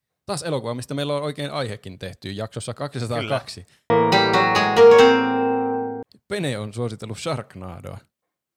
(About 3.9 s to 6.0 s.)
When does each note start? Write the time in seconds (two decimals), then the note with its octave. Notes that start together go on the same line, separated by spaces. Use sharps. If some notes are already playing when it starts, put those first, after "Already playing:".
Already playing: A2 E3 A#3 A#4
4.12 G3 G4
4.33 F#3 F#4
4.55 G#3 G#4
4.76 A#3 A#4
4.91 C#5
4.98 C4 C5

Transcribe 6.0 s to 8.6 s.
Pene on suositellut Sharknadoa.